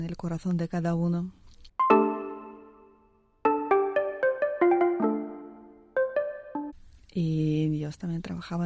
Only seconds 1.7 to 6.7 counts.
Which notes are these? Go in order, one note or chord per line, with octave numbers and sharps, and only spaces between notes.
C6
A3 D4 G4 A4 A5
D4 A4 A5
G4 G5
D5
C5
D5
F4 F5
G5
F4 F5
A3 D4 A4
C5
D5
D4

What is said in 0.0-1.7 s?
el corazón de cada uno